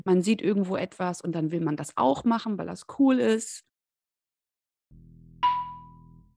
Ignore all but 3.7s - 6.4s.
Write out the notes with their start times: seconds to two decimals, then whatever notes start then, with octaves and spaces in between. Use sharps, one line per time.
4.91 E1
5.43 B5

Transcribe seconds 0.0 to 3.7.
man sieht irgendwo etwas und dann will man das auch machen, weil das cool ist.